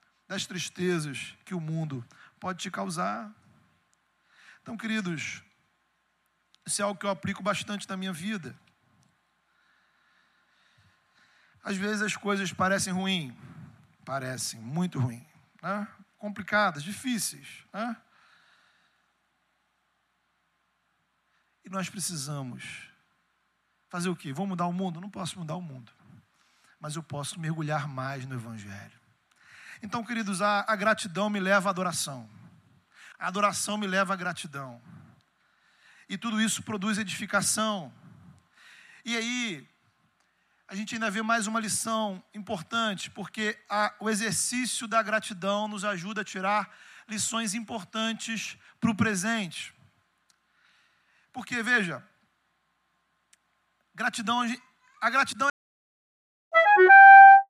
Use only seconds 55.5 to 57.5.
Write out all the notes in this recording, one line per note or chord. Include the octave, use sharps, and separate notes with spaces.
E5
G#5
F#4
G5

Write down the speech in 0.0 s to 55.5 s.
das tristezas que o mundo pode te causar. Então, queridos, isso é algo que eu aplico bastante na minha vida. Às vezes as coisas parecem ruins, parecem muito ruins, né? complicadas, difíceis. Né? E nós precisamos Fazer o quê? Vou mudar o mundo? Não posso mudar o mundo. Mas eu posso mergulhar mais no Evangelho. Então, queridos, a, a gratidão me leva à adoração. A adoração me leva à gratidão. E tudo isso produz edificação. E aí, a gente ainda vê mais uma lição importante, porque a, o exercício da gratidão nos ajuda a tirar lições importantes para o presente. Porque, veja, Gratidão, a gratidão